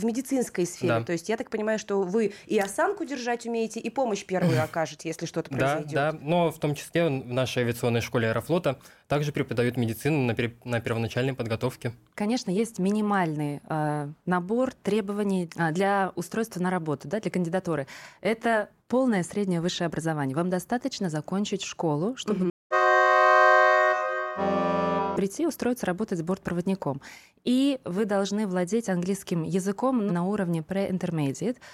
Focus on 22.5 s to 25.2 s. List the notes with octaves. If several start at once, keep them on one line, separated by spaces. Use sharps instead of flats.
F#4 C5 D#5
F2 G3